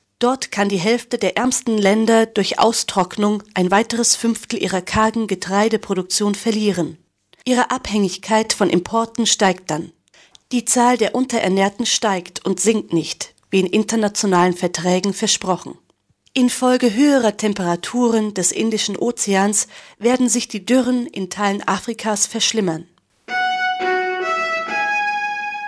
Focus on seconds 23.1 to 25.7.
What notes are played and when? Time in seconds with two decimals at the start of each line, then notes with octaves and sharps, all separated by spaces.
23.29 F#5
23.80 F#4
24.22 E5
24.69 G#5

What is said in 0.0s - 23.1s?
Dort kann die Hälfte der ärmsten Länder durch Austrocknung ein weiteres Fünftel ihrer kargen Getreideproduktion verlieren. Ihre Abhängigkeit von Importen steigt dann. Die Zahl der Unterernährten steigt und sinkt nicht, wie in internationalen Verträgen versprochen. Infolge höherer Temperaturen des Indischen Ozeans werden sich die Dürren in Teilen Afrikas verschlimmern.